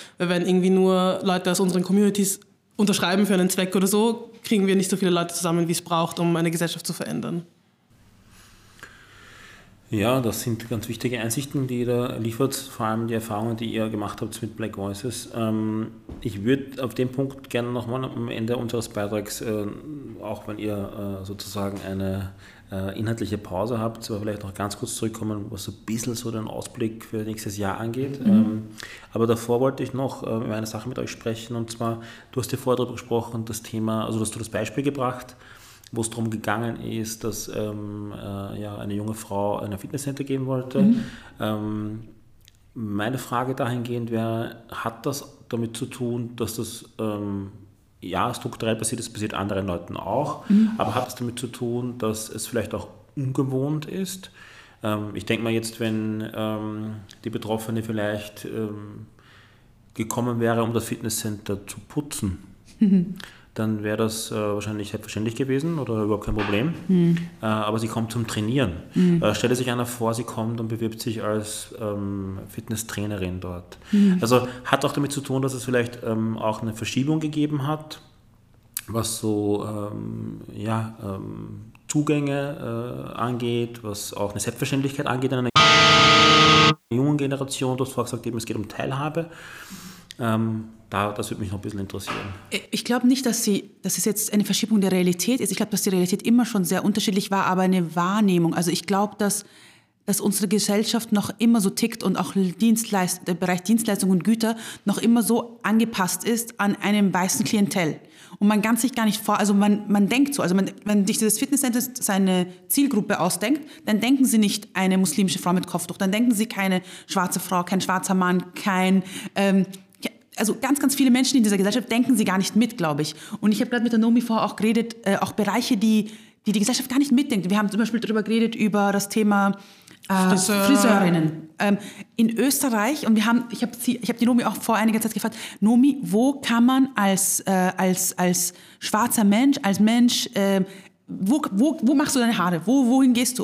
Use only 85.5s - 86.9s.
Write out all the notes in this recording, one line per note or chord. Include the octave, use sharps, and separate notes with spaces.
D#3 A3